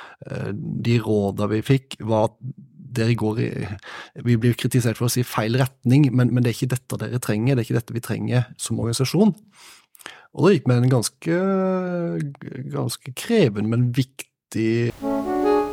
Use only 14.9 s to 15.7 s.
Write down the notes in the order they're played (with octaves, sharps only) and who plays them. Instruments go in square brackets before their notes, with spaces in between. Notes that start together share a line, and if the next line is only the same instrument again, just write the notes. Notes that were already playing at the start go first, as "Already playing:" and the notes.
[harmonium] A3 C#4
D4 F#4
[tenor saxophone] G#4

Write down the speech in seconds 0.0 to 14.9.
eh, de rådene vi fikk, var at dere går i Vi blir kritisert for å si feil retning, men, men, det er ikke dette dere trenger, det er ikke dette vi trenger som organisasjon. Og da gikk vi en ganske, ganske krevende, men viktig